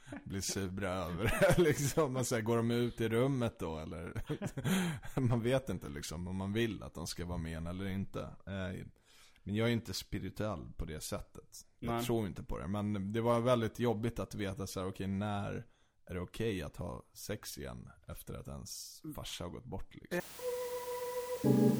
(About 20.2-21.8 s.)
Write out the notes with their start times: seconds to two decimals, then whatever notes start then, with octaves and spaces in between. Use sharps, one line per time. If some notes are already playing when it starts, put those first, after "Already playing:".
20.39 B4
21.44 C3 G3 A3 B3 D4 G#4